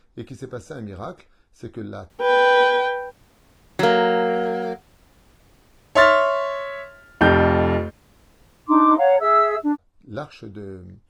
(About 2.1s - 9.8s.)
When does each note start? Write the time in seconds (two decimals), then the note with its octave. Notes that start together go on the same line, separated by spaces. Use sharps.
2.22 B4 G5
3.79 F#3 A#3
5.95 C#5 E5 C6 F6 A6
7.21 F1 F2 G4 G6
8.67 D4 D#4 C6 D6
8.97 C#5 F5 F#5 A#5
9.20 G#4 E5 E6
9.63 D4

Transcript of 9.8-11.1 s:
l'arche de